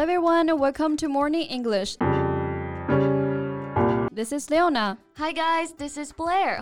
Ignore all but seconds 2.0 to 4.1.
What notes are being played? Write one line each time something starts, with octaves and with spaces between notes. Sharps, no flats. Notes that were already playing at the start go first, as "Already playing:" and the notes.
F2 C#3 G3
C#3 G3 C#4
C2 A#2 G3